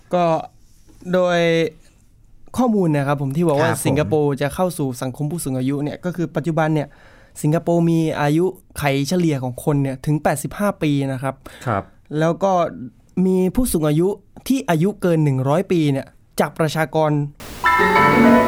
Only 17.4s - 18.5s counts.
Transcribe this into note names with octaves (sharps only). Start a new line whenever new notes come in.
B5 E6 A6 C7
F#3 G#4 A5 A#6
G#1 D3 A4 B5 C#7
A#2 A#3 B3 C#4
B4 D#5 E5